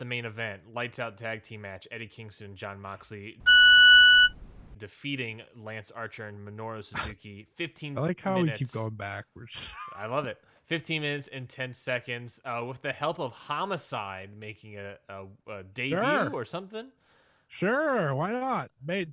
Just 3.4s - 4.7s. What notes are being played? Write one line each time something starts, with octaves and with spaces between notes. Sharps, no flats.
F#6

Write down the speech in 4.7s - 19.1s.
defeating Lance Archer and Minoru Suzuki. Fifteen. I like how minutes. we keep going backwards. I love it. Fifteen minutes and ten seconds, uh, with the help of Homicide making a, a, a debut Sure. or something. sure. Why not? Made